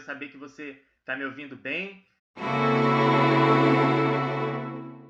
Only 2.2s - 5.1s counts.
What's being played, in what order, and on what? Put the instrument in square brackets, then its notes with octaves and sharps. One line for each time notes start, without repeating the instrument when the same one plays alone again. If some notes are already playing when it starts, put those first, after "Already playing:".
[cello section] C#3 A#3 C4 E4 F#4 A4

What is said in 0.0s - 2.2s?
eu saber que você tá me ouvindo bem,